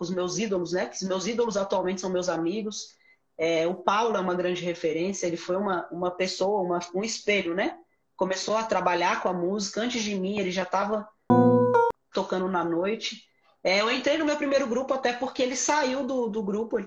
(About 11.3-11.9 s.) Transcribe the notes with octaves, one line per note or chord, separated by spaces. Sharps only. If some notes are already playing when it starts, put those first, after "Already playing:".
Already playing: A#2 F3 B3 B4
A#4